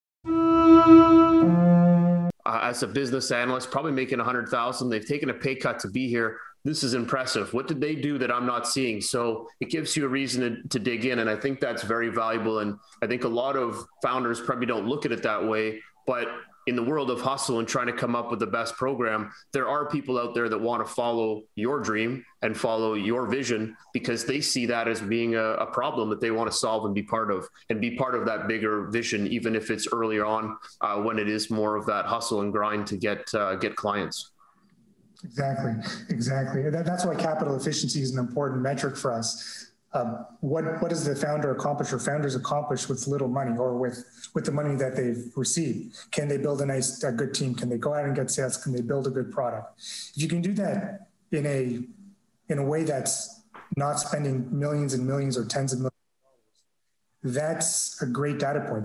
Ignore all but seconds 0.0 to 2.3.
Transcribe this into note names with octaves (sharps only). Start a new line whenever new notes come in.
E4
F3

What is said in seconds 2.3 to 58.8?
uh, as a business analyst, probably making a hundred thousand. They've taken a pay cut to be here. This is impressive. What did they do that I'm not seeing? So it gives you a reason to, to dig in, and I think that's very valuable. And I think a lot of founders probably don't look at it that way, but in the world of hustle and trying to come up with the best program, there are people out there that want to follow your dream and follow your vision because they see that as being a, a, problem that they want to solve and be part of and be part of that bigger vision, even if it's earlier on uh, when it is more of that hustle and grind to get uh, get clients. Exactly, exactly. That, that's why capital efficiency is an important metric for us um, what what does the founder accomplish or founders accomplish with little money or with with the money that they've received? Can they build a nice a good team? Can they go out and get sales? Can they build a good product? If you can do that in a in a way that's not spending millions and millions or tens of millions dollars, that's a great data point.